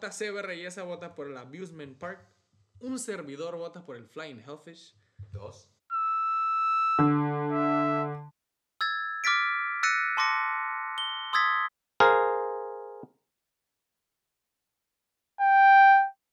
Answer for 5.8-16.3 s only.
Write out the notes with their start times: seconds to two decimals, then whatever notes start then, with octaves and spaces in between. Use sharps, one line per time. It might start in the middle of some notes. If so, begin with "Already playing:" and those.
5.93 E6
6.99 D3
7.52 E5
8.81 E6 G#6 A6
9.24 D6 F6 A6 B6 D7
9.83 E6 F#6 A6 A#6 C#7 D#7
10.17 A5 C6 D6 A#6 C#7
10.98 G7
11.33 C6 D#6 E6 G#6 A6 B6
12.00 G#4 A#4 C5 F5
15.41 G5